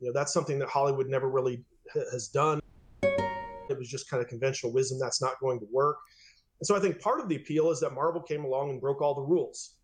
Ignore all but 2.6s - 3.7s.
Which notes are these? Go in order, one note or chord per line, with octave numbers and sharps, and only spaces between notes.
C#5
A#4